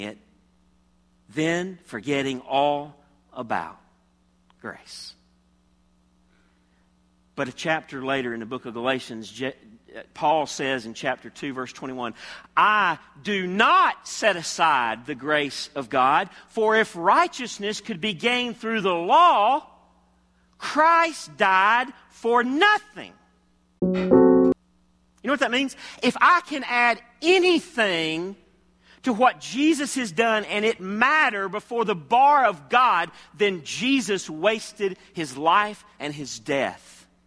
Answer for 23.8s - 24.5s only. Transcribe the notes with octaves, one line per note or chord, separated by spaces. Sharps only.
F#3
C4 F#4 A4